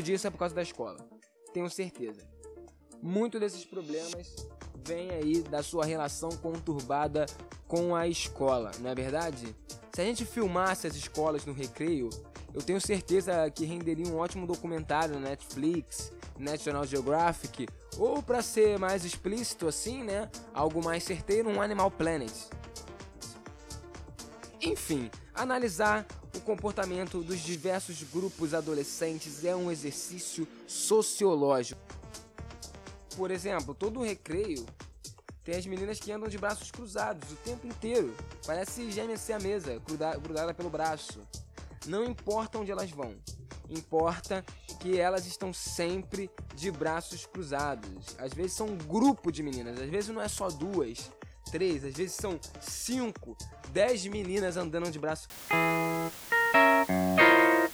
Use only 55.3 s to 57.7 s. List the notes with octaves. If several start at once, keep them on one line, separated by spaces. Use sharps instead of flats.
E3 G#4
A#4
C#4 A#4 E5
F#2
E4 F4 A#4 C5 C#5 D#5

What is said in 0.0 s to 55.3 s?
disso é por causa da escola. Tenho certeza. Muito desses problemas vem aí da sua relação conturbada com a escola, não é verdade? Se a gente filmasse as escolas no recreio, eu tenho certeza que renderia um ótimo documentário na Netflix, National Geographic, ou para ser mais explícito assim, né, algo mais certeiro, um Animal Planet. Enfim, analisar o comportamento dos diversos grupos adolescentes é um exercício sociológico. Por exemplo, todo recreio tem as meninas que andam de braços cruzados o tempo inteiro. Parece gêmeas a mesa, grudada pelo braço. Não importa onde elas vão. Importa que elas estão sempre de braços cruzados. Às vezes são um grupo de meninas, às vezes não é só duas, três, às vezes são cinco, dez meninas andando de braço